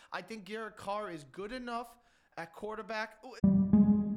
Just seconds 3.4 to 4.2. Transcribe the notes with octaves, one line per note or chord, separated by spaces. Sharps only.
G3
G#3